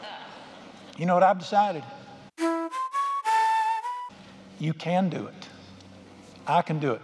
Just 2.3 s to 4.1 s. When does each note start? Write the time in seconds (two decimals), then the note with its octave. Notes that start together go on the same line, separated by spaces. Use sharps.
2.40 E4
2.71 C6
2.93 C#6
3.24 A5
3.83 B5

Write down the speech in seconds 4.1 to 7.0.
You can do it. I can do it.